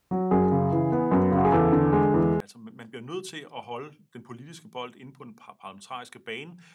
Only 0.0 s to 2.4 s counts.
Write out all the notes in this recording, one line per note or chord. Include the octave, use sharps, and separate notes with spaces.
F#3
F#2 G#4
C#3
E3
B3
F#2
C#3
F#4
G#4
E2 A4
D3
G#3
E2